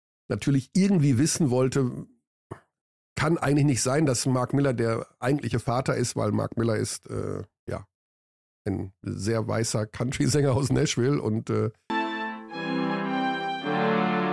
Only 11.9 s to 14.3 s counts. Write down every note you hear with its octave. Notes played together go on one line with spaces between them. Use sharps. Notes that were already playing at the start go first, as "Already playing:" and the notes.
Already playing: A3 C4 E4 A5
E3 G3 C4 G#5
G5
D3 F#3 A3 D4 F4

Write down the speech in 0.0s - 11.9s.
natürlich irgendwie wissen wollte, kann eigentlich nicht sein, dass Mark Miller der eigentliche Vater ist, weil Mark Miller ist äh, ja ein sehr weißer Country-Sänger aus Nashville und äh,